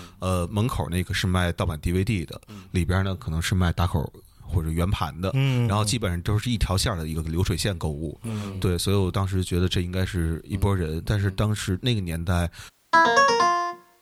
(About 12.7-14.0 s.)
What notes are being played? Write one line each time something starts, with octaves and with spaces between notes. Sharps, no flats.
E4
A#3
C#5
A#4
F4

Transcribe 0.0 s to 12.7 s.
呃，门口那个是卖盗版 DVD 的，里边呢可能是卖打口。或者圆盘的，嗯。然后基本上都是一条线的一个流水线购物，嗯，对，所以我当时觉得这应该是一波人，但是当时那个年代